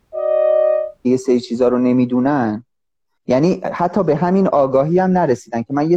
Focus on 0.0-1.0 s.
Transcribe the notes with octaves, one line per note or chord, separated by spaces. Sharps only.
F#4 D5 D#5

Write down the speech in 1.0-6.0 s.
یه سری چیزا رو نمی‌دونن یعنی حتی به همین آگاهی هم نرسیدن که من یه